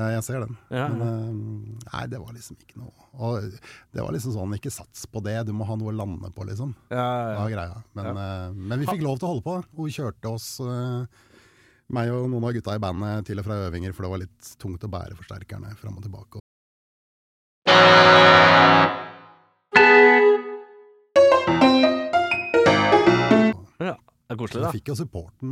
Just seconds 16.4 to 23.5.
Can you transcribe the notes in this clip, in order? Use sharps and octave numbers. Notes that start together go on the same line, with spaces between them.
G#2 B2 E3 C#4 F#4
B3 G#4 A5
C#5
C5
E2
C4
D#5
F5
D#7
A#4
G#1
G#4
B1
A3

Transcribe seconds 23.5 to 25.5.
Og, ja. Det er koselig, da. da. fikk jo supporten